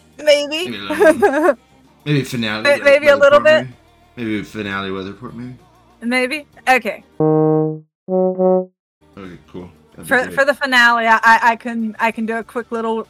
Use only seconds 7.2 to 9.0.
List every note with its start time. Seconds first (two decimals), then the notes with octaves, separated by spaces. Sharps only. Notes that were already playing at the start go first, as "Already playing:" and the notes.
Already playing: D#3
8.09 F#3
8.38 F#3